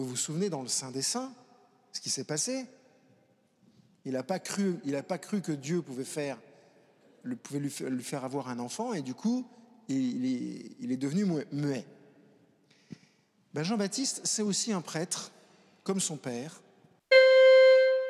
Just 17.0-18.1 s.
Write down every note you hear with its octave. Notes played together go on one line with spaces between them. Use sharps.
C5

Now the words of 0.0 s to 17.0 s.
vous souvenez dans le Saint des Saints, ce qui s'est passé? Il n'a pas, cru, pas cru que Dieu pouvait, lui, faire avoir un enfant, et du coup, il est, il est devenu muet. Ben Jean-Baptiste, c'est aussi un prêtre, comme son père,